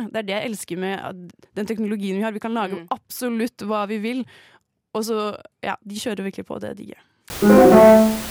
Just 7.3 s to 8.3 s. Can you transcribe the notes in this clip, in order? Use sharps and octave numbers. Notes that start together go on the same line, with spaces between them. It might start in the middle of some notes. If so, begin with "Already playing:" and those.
G#3
C4
F#4
F#3
A3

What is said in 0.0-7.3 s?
Det er det jeg elsker med den teknologien vi har. Vi kan lage Mm. absolutt hva vi vil. Og så, ja, de kjører virkelig på det digger jeg.